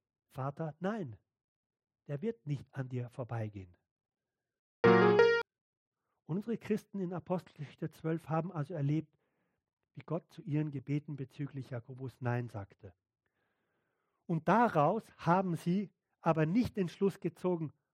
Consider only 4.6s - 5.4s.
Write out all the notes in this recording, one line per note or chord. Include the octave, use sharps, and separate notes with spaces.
A#2 F#3 A#3 A#4
G#4
A#4